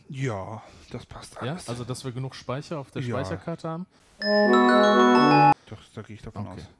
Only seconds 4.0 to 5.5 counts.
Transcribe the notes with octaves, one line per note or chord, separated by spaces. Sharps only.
G#3 A6
B3 F#4
E6
G#3 F#6
C#6
B3 F#4
C#6
D3 A5
G#5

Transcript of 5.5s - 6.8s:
Doch, da gehe ich davon okay. aus.